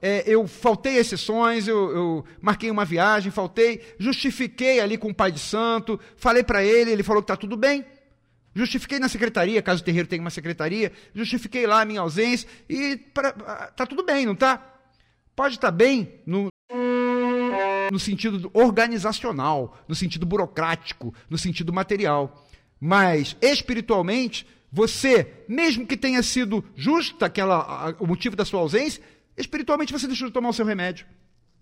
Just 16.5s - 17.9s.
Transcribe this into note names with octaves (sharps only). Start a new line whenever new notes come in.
B3
G3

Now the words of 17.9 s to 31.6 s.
no sentido organizacional, no sentido burocrático, no sentido material. Mas espiritualmente, você, mesmo que tenha sido justa aquela, a, o motivo da sua ausência, espiritualmente você deixou de tomar o seu remédio.